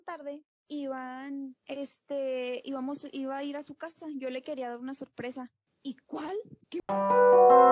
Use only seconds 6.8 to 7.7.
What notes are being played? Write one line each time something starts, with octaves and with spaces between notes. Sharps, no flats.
G3
B4
F#4
C4